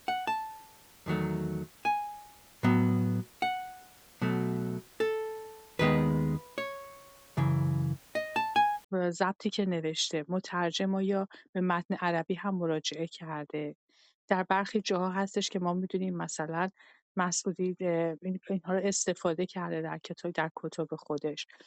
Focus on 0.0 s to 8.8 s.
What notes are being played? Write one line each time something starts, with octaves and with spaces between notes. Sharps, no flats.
F#5
A5
E2 D#3 F#3 A3
G#5
A2 F#3 B3
F#5
B1 B2 F#3 A3
A4
D#2 D#3 G#3 B3 B4
C#5
F#2 C#3 E3
D#5
A5
G#5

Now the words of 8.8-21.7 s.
ضبطی که نوشته مترجم آیا به متن عربی هم مراجعه کرده؟ در برخی جاها هستش که ما می‌دونیم مثلا مسعودی اینها رو استفاده کرده در کتاب در کتاب خودش.